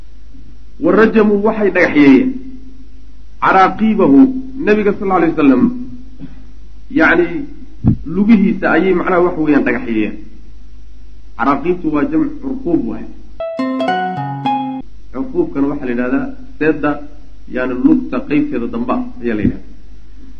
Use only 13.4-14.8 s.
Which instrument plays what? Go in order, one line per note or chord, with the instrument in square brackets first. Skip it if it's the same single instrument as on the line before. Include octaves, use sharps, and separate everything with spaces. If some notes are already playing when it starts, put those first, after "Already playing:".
Already playing: [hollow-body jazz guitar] E5
C4
E5
F#3 F#5
C#3
C4 G#5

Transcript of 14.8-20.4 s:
curquubkana waxaa la yidhahdaa seedda yani lugta qeybteeda damba ayaa la yidhahda